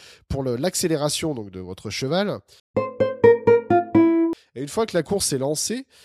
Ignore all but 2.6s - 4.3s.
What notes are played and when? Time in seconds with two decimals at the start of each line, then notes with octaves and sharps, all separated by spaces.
2.76 C5
3.00 C5
3.24 A#4
3.47 A#4
3.70 F4
3.95 E4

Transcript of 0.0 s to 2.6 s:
pour l'accélération donc de votre cheval.